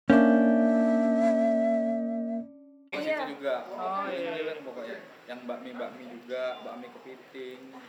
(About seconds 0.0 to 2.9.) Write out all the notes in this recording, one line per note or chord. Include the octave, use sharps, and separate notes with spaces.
A#3 C#4 D4 E5 G6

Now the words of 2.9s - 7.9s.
bawa ke situ Iya. juga Oh, iya. keliling pokoknya yang bakmi bakmi juga bakmi kepiting